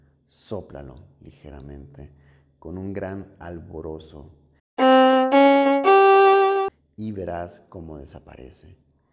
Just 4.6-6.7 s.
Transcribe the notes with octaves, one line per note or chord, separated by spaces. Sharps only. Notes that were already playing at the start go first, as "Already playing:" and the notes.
C4
C#4
G4